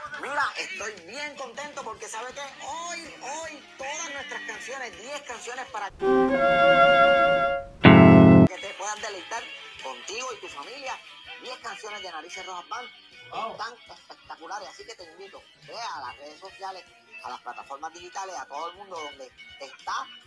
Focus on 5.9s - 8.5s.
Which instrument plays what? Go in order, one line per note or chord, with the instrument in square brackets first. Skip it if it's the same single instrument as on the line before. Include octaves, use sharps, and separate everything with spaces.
[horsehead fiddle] C4 G4
C#5 F5
[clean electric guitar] F2 G#2 C3 [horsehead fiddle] E5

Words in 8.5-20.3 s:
que te puedas deleitar contigo y tu familia, 10 canciones de Narices Rojas Band, están espectaculares. Así que te invito, ve a las redes sociales, a las plataformas digitales, a todo el mundo donde está